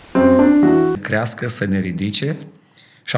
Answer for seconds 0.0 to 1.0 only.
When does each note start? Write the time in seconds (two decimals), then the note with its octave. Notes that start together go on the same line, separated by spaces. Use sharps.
0.15 F#2 C4
0.39 D4
0.63 E3 F#4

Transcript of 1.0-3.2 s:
crească, să ne ridice și